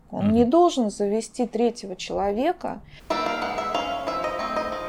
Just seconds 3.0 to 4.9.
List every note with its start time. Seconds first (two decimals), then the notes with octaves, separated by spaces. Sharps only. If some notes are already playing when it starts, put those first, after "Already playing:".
3.10 G3 A#3 D4 E5
3.26 F5
3.42 G#3 F#5
3.58 E5
3.74 C#4 F5
4.07 F3 E5
4.24 D#5
4.39 A3 C4
4.56 D#5
4.72 F3